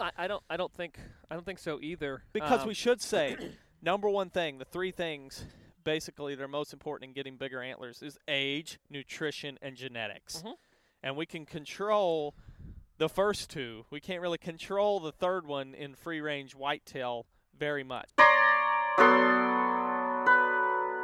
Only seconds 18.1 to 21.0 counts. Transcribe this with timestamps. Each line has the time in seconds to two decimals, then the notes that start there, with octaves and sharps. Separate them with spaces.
18.18 C#5 D5 A#5 C6
18.98 F#3 B3 A4 C6
20.26 B4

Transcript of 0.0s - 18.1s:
I, I don't I don't think I don't think so either. Because Um, we should say, number one thing, the three things basically that are most important in getting bigger antlers is age, nutrition, and genetics. Mhm. And we can control the first two. We can't really control the third one in free range whitetail very much.